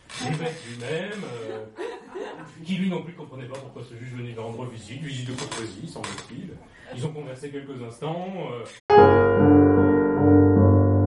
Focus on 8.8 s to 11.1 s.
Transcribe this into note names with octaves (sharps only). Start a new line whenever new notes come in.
G#4
G1 A#4
G2 D3
G1 A#4
G2 D3 A#4
G1